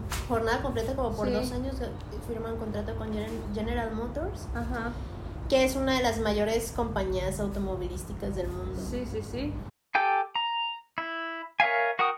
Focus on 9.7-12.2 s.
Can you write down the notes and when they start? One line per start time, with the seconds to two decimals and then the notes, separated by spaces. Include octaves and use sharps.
9.95 G4 A4 G5 G#5
10.36 A#5
10.98 E4
11.60 A#4 C#5 E5 F5 G#5
11.99 F#4 A#4 F#5 G5 D#6